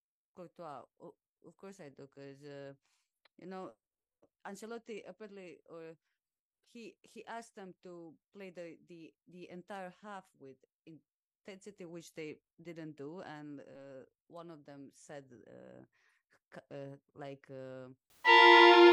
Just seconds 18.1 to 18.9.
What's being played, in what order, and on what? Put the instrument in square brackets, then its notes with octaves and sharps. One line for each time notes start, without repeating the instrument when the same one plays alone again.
[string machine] F4 [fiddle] A#4 A5 [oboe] B5